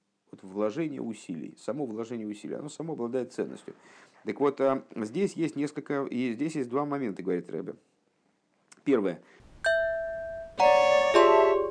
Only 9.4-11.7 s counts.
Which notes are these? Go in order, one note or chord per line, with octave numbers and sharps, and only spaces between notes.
E5 G6
C#5 D5 F#5 A#5
F4 G4 G#4 D5 E5 A5 C6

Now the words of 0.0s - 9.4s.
Вот вложение усилий, само вложение усилий, оно само обладает ценностью. Так вот, а, здесь есть несколько, и здесь есть два момента, говорит Рэбе. Первое,